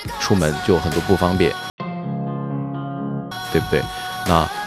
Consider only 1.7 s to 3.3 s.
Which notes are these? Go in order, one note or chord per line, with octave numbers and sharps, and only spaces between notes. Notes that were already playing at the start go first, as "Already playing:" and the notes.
F3 C5
C#2
F3
C#3
F3
C#2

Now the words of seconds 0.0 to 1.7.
出门就很多不方便，